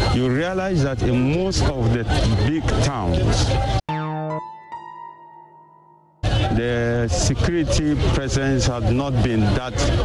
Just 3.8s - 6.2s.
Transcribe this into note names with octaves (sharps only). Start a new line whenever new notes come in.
D#3 A5
B5
A#5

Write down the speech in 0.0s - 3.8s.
you realize that in most of the big towns,